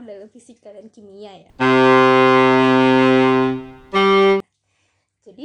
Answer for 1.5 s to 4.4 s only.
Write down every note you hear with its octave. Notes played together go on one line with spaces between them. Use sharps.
C3
G3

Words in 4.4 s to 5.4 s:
ya. Jadi